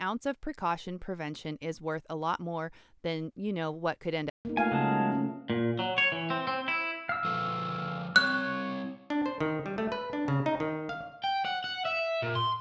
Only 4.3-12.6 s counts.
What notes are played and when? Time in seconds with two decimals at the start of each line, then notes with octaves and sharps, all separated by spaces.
4.45 A#3 B3 D#4
4.57 A3 F4 F5 G#5
4.72 C#3 F#3 G#3 A5
5.12 A3 C#4
5.50 A#2
5.79 F#3
5.98 C#5
6.12 E3
6.30 C4
6.47 C4
6.68 E4
7.09 F5 E6
7.25 F3 A4 B4
8.16 G3 C4 C#5 F#6
9.10 D4
9.26 C5
9.40 D#3
9.66 G3
9.78 A3
9.92 B4
10.13 D4
10.28 C#3
10.46 D#4
10.60 D#3
10.89 F5
11.24 G5
11.45 F#5
11.64 F#5
11.85 E5
12.22 A#2
12.35 C6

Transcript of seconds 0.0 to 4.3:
ounce of precaution prevention is worth a lot more than, you know, what could end